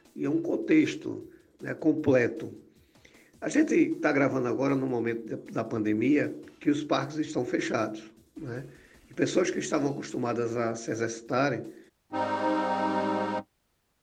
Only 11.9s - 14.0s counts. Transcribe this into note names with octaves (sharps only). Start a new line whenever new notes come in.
G#2 G3 C4 D#4